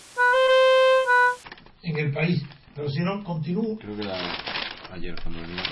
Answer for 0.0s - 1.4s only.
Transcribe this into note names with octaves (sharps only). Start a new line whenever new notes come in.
B4
C5
C5
B4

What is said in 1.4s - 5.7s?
en, el país. Pero si no, continúo. Creo que era ayer cuando venía.